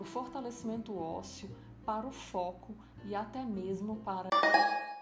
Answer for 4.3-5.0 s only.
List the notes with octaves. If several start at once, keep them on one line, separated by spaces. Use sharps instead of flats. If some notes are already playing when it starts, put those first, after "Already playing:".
D5
D#5
G#5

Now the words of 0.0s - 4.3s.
o fortalecimento ósseo, para o foco e até mesmo para